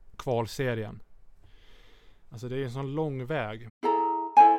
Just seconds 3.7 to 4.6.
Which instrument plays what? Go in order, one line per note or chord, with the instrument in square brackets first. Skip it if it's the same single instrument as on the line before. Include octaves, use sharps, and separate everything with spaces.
[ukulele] E4 G#4 A4 A#5
E4 A4 C5 G#5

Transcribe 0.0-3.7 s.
kvalserien. Alltså det är en sån lång väg.